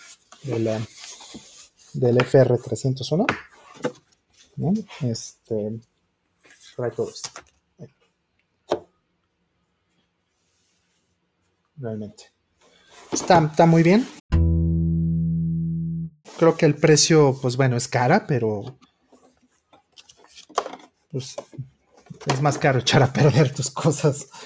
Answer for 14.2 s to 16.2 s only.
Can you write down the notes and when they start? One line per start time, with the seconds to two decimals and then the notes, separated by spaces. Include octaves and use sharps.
14.32 E2 E3